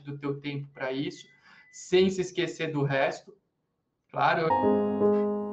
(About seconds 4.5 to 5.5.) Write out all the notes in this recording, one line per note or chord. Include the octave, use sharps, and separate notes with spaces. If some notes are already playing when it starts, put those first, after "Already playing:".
Already playing: C4 G#5 A#5
G#3
G#3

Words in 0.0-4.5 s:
do teu tempo para isso, sem se esquecer do resto. Claro,